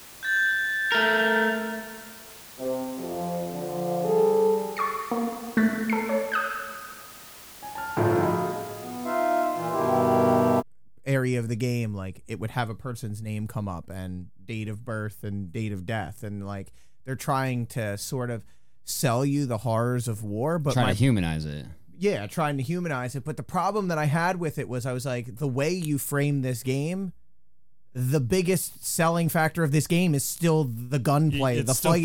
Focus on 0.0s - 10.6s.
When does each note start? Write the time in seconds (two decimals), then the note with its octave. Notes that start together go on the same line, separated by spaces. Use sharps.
0.23 G6 A6
0.92 A3 A#4
2.59 C3
2.99 F2 F3
3.52 D3 F3
4.04 G3 G#4 A4
4.77 C#6 D6 A6 C7
5.11 A#3
5.57 A3 F#6 A6 B6
5.90 A4 C7
6.09 C#5
6.32 D#6 F#6 G6
7.63 G#5
7.75 A5 F6
7.97 G1 A2 F3 D#4 F4
8.20 F#4 G#4 D#5 F5 B5
8.81 B3
9.05 D#4 F4 E5 F5
9.55 A#2 E3 F4
9.73 G2 B2 D#3 E4 G4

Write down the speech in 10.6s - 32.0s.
area of the game, like it would have a person's name come up and date of birth and date of death, and like they're trying to sort of sell you the horrors of war, but Trying my to humanize it. yeah, trying to humanize it. But the problem that I had with it was I was like, the way you frame this game, the biggest selling factor of this game is still the gunplay, It's the still fighting,